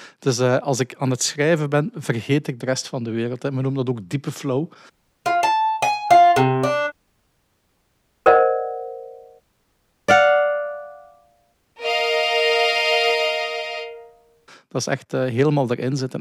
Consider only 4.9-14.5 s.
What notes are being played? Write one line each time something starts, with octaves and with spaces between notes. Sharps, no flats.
F4
A5
G#5
F4
C3
D4
A#4 C5 D5 D#5 F#5
D5 F5 F#5
A#4 D#5 F5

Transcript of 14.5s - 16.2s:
Dat is echt helemaal erin zitten.